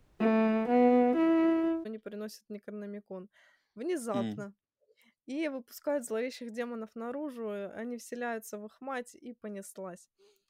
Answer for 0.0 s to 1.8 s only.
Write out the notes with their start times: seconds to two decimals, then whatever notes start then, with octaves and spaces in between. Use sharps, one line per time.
0.20 A3
0.68 B3
1.16 E4